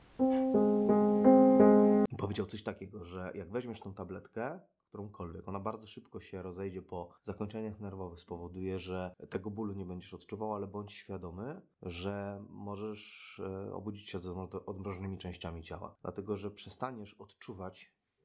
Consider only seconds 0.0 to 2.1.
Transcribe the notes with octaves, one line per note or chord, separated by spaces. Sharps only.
C4
G#3
G#3
C4
G#3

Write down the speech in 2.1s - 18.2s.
I powiedział coś takiego, że jak weźmiesz tą tabletkę, którąkolwiek, ona bardzo szybko się rozejdzie po zakończeniach nerwowych, spowoduje, że tego bólu nie będziesz odczuwał, ale bądź świadomy, że możesz e, obudzić się z odmrożonymi częściami ciała. Dlatego, że przestaniesz odczuwać